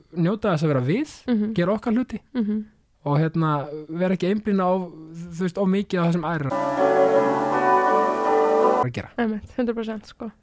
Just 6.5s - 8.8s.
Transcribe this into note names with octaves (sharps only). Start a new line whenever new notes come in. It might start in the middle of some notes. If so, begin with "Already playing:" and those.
Already playing: C#3 G3 D4 E4
F#3 A3 C#4
C#3 G3 D4
B3 F#4 B4 D5
A2 G3 D4
A3 D4 G4
G3 B3 F#4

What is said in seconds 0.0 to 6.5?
njóta þess að vera við mm gera okkar hluti. -hmm. og hérna vera ekki einblýna á þú veist, á mikið af það sem aðrir eru